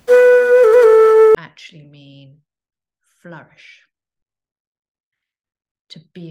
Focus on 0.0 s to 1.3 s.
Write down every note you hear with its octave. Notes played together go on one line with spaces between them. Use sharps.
B4
A4
B4
A4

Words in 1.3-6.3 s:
actually mean flourish to be